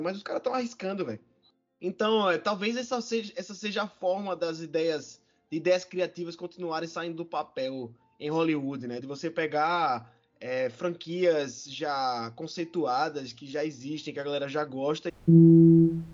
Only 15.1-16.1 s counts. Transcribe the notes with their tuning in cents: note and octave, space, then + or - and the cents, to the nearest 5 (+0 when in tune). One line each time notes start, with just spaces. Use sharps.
E3 +5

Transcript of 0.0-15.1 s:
Mas os caras estão arriscando, velho. Então, talvez essa seja, essa seja a forma das ideias, de ideias criativas continuarem saindo do papel em Hollywood, né? De você pegar é, franquias já conceituadas, que já existem, que a galera já gosta,